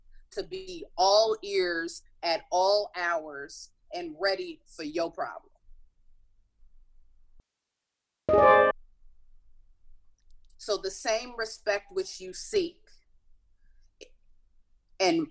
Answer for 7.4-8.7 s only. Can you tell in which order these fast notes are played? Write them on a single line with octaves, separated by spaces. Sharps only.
D#5 G#4 D5 C5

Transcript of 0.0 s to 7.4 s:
to be all ears at all hours and ready for your problem.